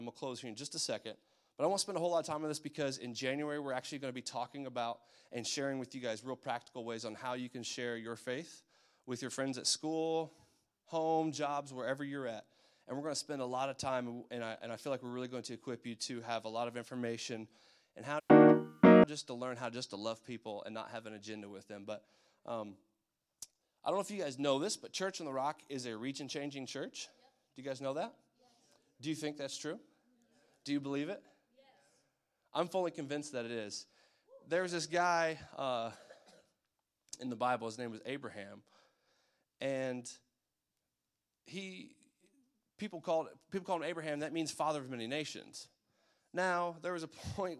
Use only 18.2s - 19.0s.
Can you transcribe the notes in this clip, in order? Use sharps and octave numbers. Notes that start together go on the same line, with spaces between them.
D#3 A#3 D4 F#4
F#3 A#3 D#4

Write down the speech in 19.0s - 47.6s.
just to learn how just to love people and not have an agenda with them. But um, I don't know if you guys know this, but Church on the Rock is a region changing church. Yep. Do you guys know that? Yes. Do you think that's true? Do you believe it? Yes. I'm fully convinced that it is. There's this guy uh, in the Bible, his name was Abraham, and he people called people called him Abraham. That means father of many nations. Now there was a point